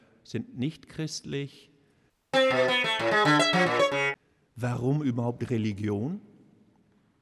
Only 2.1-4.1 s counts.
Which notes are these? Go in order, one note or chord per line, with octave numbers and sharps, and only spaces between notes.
C4
B2
B3
A3
A2
G#3
D3
E5
F3
A#2
C#5
C#3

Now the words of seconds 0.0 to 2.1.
sind nicht christlich.